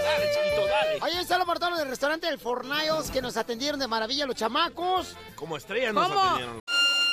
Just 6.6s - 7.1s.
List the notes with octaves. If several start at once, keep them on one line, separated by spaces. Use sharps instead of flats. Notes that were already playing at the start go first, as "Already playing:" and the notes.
F6